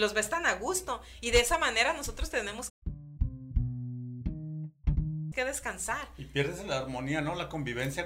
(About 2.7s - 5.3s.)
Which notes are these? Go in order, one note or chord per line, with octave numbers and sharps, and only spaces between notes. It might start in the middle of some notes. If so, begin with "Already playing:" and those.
D3
C3
B2
D#3
D3
D#3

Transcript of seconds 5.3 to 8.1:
que descansar. Y pierdes la armonía, ¿no? La convivencia